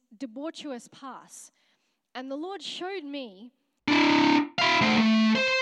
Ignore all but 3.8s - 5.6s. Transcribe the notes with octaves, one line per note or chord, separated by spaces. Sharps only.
D4 E4
E4 F5
A3 C5
A3
C5